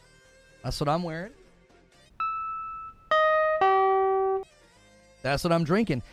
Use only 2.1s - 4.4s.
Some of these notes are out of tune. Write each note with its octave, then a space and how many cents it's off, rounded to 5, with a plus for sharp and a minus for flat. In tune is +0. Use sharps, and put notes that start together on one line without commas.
E6 -10
D#5 +5
G4 -35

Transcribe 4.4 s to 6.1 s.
That's what I'm drinking.